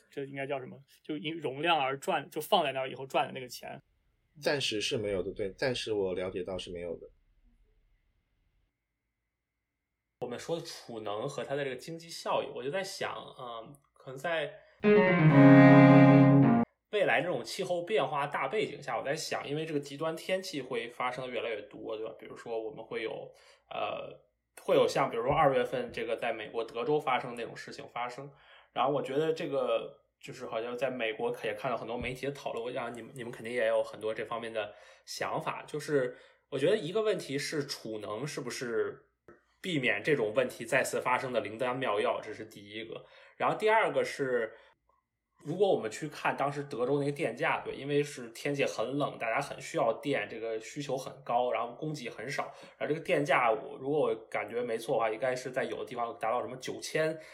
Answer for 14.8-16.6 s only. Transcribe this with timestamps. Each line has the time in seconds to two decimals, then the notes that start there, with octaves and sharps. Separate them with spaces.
14.84 G#3
14.96 F#3
15.07 F3
15.19 D#3
15.30 C#3 F3 G#3 C4
16.42 A#2